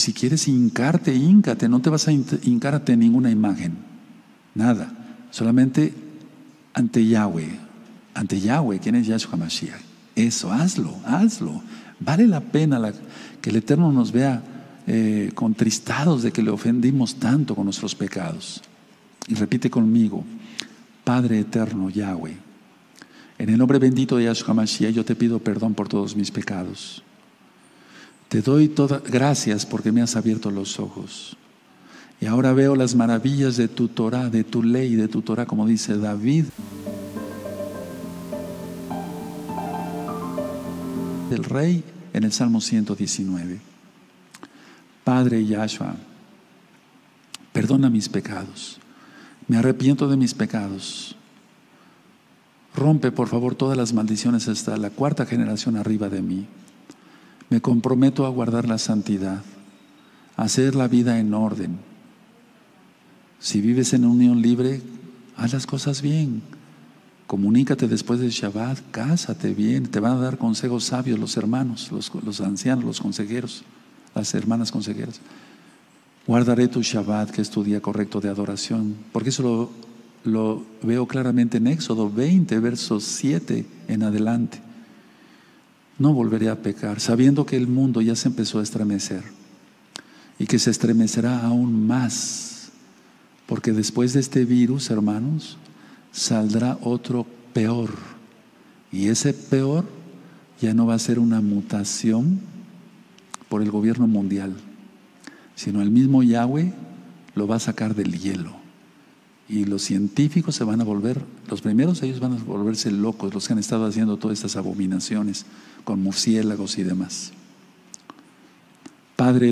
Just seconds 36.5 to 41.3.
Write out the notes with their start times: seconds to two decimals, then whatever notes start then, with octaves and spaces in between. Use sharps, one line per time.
36.58 G2
36.71 D3
36.86 G2 D5
37.02 D3
37.15 G2 C5
37.31 D3 C5
37.45 G2 D5
37.59 D3 D5
37.74 F2 C5
37.88 C3
38.03 F2
38.18 C3
38.32 F2 D5
38.47 C3
38.62 F2
38.77 C3
38.90 F2 G5
39.05 D3
39.21 F2
39.35 D3
39.49 F2 A5
39.57 G5
39.64 D3 F5
39.73 G5
39.79 F2
39.93 D3
40.08 F2 D6
40.22 C3 C6
40.37 F2 D5
40.52 C3
40.66 F2
40.81 C3
40.96 F2
41.11 C3